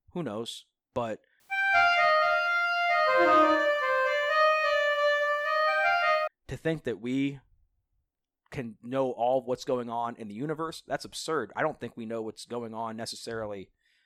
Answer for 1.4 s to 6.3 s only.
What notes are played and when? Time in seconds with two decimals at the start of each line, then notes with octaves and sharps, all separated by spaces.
1.51 G5
1.74 F5
1.98 D#5
2.21 F5
2.89 D#5
3.07 C5
3.19 F4
3.24 D#4
3.42 D5
3.58 D5
3.82 C5
4.05 D5
4.29 D#5
4.64 D5
4.97 D5
5.20 D5
5.44 D#5
5.67 G5
5.84 F5
6.02 D#5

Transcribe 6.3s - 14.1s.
to think that we can know all of what's going on in the universe, that's absurd. I don't think we know what's going on necessarily.